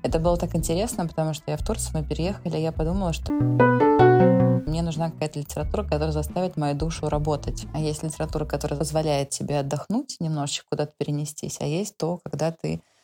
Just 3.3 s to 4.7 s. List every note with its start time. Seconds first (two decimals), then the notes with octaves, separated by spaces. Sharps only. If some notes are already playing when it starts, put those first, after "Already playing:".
Already playing: D4
3.40 B2
3.60 B3 B4
3.80 D4 A4
3.99 B2 F#4
4.20 F#3 C4
4.40 B2